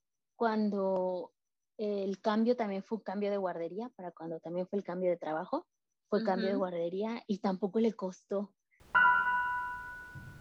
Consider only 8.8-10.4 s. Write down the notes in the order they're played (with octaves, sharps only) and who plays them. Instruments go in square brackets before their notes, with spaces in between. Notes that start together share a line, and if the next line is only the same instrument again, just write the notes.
[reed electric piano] B5 F6 F#6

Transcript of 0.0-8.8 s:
cuando el cambio también fue un cambio de guardería, para cuando también fue el cambio de trabajo, fue cambio de guardería y tampoco le costó